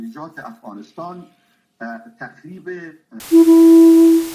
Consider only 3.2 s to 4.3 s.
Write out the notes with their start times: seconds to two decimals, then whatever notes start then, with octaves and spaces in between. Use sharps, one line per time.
3.32 E4
3.46 E4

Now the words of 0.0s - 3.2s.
نجات افغانستان تخریب